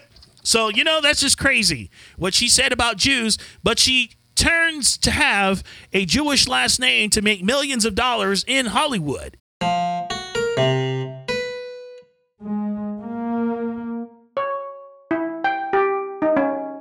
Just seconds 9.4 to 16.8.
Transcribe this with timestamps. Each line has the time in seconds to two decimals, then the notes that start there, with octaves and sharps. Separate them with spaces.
9.61 F3
10.10 F#4
10.35 A#4
10.57 C3
11.29 B4
12.43 G#3
12.99 A#3
14.37 C#5
15.11 E4
15.44 G5
15.73 G4
16.22 D#4
16.37 C#4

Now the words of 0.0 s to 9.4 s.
So, you know, that's just crazy what she said about Jews, but she turns to have a Jewish last name to make millions of dollars in Hollywood.